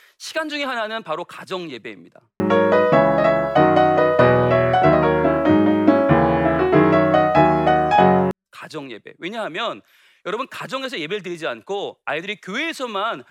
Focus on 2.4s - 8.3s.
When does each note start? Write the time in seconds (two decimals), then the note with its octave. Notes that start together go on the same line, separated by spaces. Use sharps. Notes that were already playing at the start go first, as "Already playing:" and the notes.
Already playing: G#2 F#3
2.50 A#4 C#5
2.72 B4 D#5
2.92 C#2 C#3 E3 C#5 E5
3.18 D#5
3.24 C#5 E5
3.55 F#2 D#3 F#3 D#5 F#5
3.76 D#5 F#5
3.97 B4 D#5
4.19 E2 B2 F#3 B4 D#5
4.51 C#5 E5
4.73 F#5
4.82 D#2 D#3 F#3 E5
4.93 D#5
5.03 A#4 C#5
5.24 C#4 E4
5.45 G#2 F#3 D#4
5.66 D#4
5.87 C#4 E4
6.09 D#2 C#3 E3
6.45 E4
6.59 F#4
6.72 F#2 D#3 F#3 E4 G#4
6.92 C#5 E5
7.14 D#5 F#5
7.35 D#2 D#3 F#3 E5 G#5
7.66 D#5 F#5
7.91 G#5
7.98 F#2 C#3 F#3 D#5 F#5